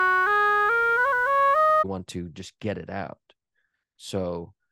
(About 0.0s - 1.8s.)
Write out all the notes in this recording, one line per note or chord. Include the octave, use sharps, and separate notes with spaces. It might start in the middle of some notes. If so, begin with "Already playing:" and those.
Already playing: F#4
G#4
A#4
B4
C#5
B4
C#5
D#5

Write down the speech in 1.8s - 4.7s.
want to just get it out so